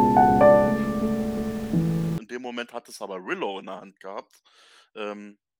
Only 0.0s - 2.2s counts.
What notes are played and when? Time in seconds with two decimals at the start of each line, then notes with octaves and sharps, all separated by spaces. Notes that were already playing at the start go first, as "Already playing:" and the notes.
Already playing: C#2 B2 A5
0.17 F#5
0.29 C#2
0.41 D5
0.65 A3
1.01 A3
1.37 A3
1.73 E3